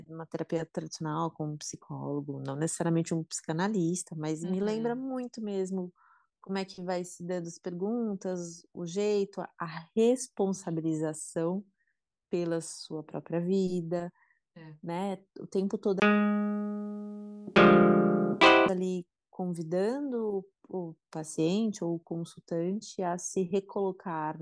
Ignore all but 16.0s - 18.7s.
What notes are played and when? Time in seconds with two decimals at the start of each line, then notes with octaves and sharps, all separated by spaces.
16.02 G#3
17.56 D3 F3 G3 G#3
18.41 E4 G4 C5 D#5 F#5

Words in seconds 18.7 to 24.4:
ali convidando o, paciente ou o consultante a se recolocar